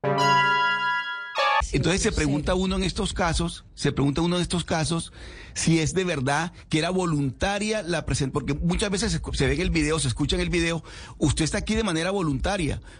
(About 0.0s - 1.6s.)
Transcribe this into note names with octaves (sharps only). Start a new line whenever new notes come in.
C#3 G3
B5 F6 G#6
C#5 D5 G#5 A5 C#6 D#6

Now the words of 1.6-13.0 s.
Entonces se pregunta uno en estos casos, se pregunta uno en estos casos si es de verdad que era voluntaria la presentación, porque muchas veces se, se, ve en el video, se escucha en el video, usted está aquí de manera voluntaria.